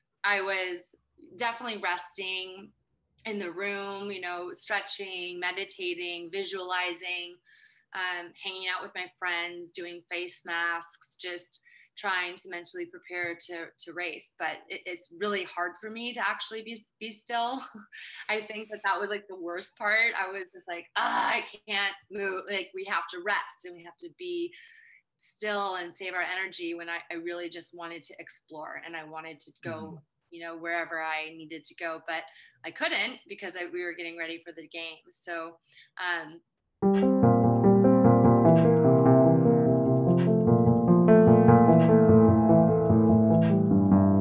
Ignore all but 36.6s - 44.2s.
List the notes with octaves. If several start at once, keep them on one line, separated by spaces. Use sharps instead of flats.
G3
C4
A#2
A#2
G3
C4
A#2
A#2
E3
A#3
C3
C3
E3
A#3
C3
C3
F3
A3
A#2
A#2
F3
A3
A#2
A#2
E3
A3
A2
A2
E3
A3
A2
A2
E3
G3
G2
G2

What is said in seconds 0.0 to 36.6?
I was definitely resting in the room, you know, stretching, meditating, visualizing, um, hanging out with my friends, doing face masks, just trying to mentally prepare to to race but it, it's really hard for me to actually be be still. I think that that was like the worst part. I was just like ah, i can't move like we have to rest and we have to be still and save our energy when I, I really just wanted to explore and i wanted to go mm-hmm. you know wherever i needed to go but i couldn't because I, we were getting ready for the game. So um,